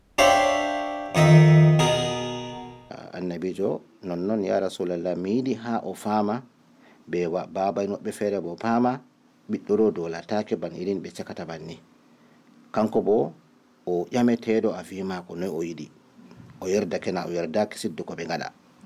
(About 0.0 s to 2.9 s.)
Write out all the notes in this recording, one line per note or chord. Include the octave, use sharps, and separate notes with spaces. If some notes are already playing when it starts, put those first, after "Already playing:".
D4 G4 C5 C#5 E5 F5
F2 D#3 D#5 E5
B2 G#4 A#4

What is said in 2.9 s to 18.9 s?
annabijo nonnoon ya rasulallah mi yiɗi ha o faama be babaen woɓɓe feere bo faama ɓiɗɗo ɗo dow latake ban irin ɓe cakata banni. Kanko bo o ƴameteɗo a wi mako noy o yiɗi. O yerdake na o yerdaki siddu ko ɓe gaɗa